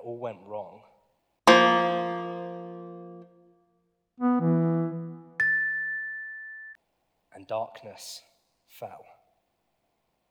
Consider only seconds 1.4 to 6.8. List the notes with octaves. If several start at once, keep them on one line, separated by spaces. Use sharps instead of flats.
F3 A#3
B3
E3
A6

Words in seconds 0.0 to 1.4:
all went wrong,